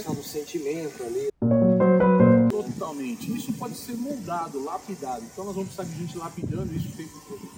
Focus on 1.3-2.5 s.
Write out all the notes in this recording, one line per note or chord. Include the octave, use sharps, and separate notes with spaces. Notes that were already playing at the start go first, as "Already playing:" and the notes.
A#2
C#5
F#3
F#3 C5
F#3 B4
A#2 C5